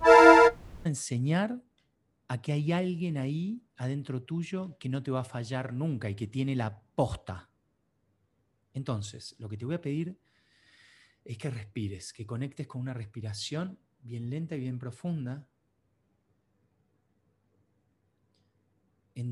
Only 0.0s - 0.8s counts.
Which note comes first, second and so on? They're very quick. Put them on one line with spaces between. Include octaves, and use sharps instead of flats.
E4 A5 A#4 F5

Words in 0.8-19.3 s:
enseñar a que hay alguien ahí adentro tuyo que no te va a fallar nunca y que tiene la posta. Entonces, lo que te voy a pedir es que respires, que conectes con una respiración bien lenta y bien profunda, en